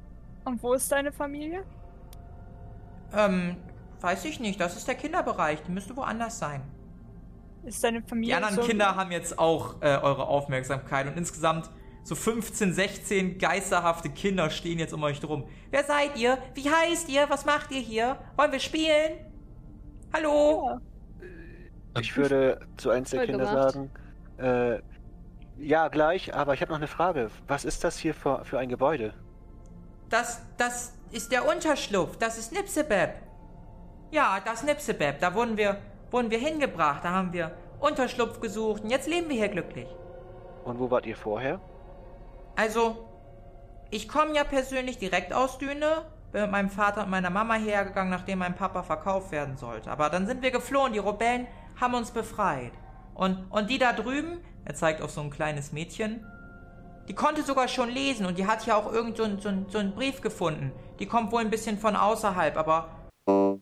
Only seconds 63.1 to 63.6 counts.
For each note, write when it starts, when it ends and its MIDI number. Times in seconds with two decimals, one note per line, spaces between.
63.27 63.50 43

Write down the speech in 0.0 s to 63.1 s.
Und wo ist deine Familie? Ähm, weiß ich nicht, das ist der Kinderbereich, die müsste woanders sein. Ist deine Die Familie anderen so Kinder haben jetzt auch äh, eure Aufmerksamkeit und insgesamt so 15, 16 geisterhafte Kinder stehen jetzt um euch drum. Wer seid ihr? Wie heißt ihr? Was macht ihr hier? Wollen wir spielen? Hallo? Ja. Ich würde zu eins der Kinder gemacht. sagen, äh, ja, gleich, aber ich habe noch eine Frage. Was ist das hier für, für ein Gebäude? Das, das ist der Unterschlupf. Das ist Nipsebeb. Ja, das Nipsebeb. Da wurden wir, wurden wir hingebracht. Da haben wir Unterschlupf gesucht und jetzt leben wir hier glücklich. Und wo wart ihr vorher? Also, ich komme ja persönlich direkt aus Düne. Bin mit meinem Vater und meiner Mama hergegangen, nachdem mein Papa verkauft werden sollte. Aber dann sind wir geflohen. Die Rebellen haben uns befreit. Und, und die da drüben, er zeigt auf so ein kleines Mädchen, die konnte sogar schon lesen und die hat ja auch irgend so, so, so einen Brief gefunden. Die kommt wohl ein bisschen von außerhalb, aber